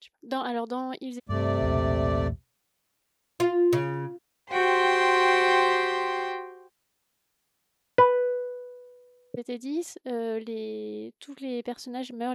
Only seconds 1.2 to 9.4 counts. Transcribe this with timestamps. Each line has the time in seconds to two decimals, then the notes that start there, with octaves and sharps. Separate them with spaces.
1.29 G2 C3 A3 D5
1.61 B1 E2 A#2
3.40 F4
3.73 C#3
4.52 F#4 G4 C5 G5 C6
7.98 B4